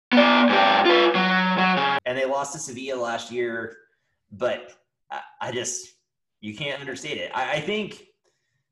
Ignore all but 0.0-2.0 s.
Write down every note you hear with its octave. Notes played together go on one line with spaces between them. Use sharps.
B3 D5
G#2 G4
F4 B4
F#3
F#3
C#3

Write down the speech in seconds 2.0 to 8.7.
And they lost to Sevilla last year, but I, I just, you can't understate it. I, I think